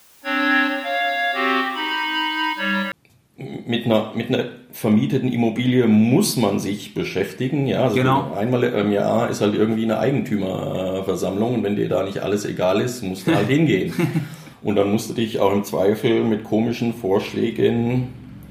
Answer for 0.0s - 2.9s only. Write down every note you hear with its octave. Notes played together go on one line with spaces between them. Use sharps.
C4 D4 C#5 G#6
C#5 F5
C4 F#4 G4
D#4 B5
G3 C#5